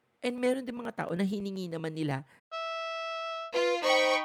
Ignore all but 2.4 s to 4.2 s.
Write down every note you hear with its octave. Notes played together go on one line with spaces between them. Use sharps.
E5
F4 B4
D#4 C5 G5 B5 C#6